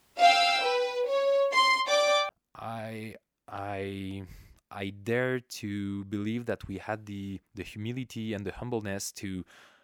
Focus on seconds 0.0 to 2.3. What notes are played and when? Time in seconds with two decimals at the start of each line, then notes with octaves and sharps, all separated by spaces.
0.20 F5 G5 E6
0.64 B4
1.09 C#5
1.53 C6
1.88 D5 G5 D6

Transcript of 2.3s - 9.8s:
I I I dare to believe that we had the the humility and the humbleness to